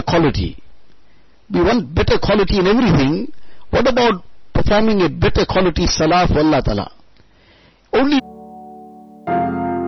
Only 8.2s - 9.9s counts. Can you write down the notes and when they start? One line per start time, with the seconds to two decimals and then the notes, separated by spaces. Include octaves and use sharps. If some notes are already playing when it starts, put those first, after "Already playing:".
Already playing: D2 D3 F#3
9.27 F2 C3 F3 G#3 F5